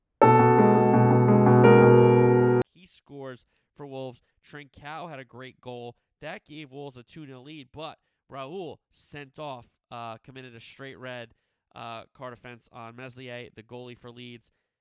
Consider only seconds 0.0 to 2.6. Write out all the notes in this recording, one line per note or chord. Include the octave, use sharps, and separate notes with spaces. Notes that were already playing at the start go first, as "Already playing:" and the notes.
B2 A4
B2
G#3
G#3
B2
B2
G#3
B2
G#3 A#4
B2